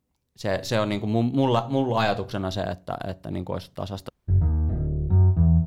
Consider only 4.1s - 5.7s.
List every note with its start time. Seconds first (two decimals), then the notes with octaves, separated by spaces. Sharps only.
4.28 F#1
4.41 D#2
4.69 D1
5.10 F#2
5.36 E2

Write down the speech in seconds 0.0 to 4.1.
se, se on niin kuin mulla, mulla ajatuksena se, että, että niin kuin olisi tasasta